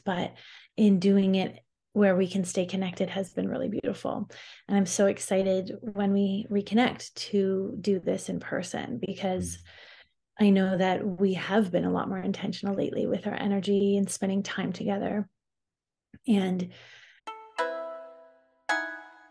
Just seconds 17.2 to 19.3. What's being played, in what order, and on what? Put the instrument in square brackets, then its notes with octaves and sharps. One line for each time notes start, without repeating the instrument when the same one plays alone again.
[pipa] A4
C4 E4 B4 E5
D#4 E4 F#5 G#5